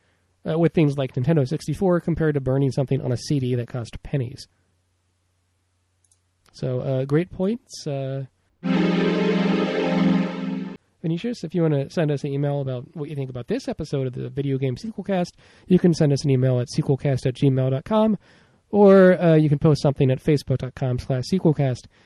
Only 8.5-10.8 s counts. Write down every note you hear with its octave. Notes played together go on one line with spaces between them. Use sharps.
F3 G3 C4 D#4 G#4 A4